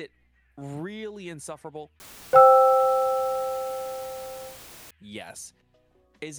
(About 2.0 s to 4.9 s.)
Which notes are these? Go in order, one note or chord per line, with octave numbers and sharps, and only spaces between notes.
C5 G5 E6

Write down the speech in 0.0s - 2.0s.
it really insufferable